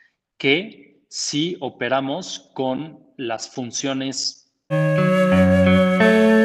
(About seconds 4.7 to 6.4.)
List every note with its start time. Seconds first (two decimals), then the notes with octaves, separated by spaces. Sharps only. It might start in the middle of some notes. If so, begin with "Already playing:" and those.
Already playing: D#3 C#5
4.98 F#3
5.32 F#2
5.67 F#3
6.00 A3 C#5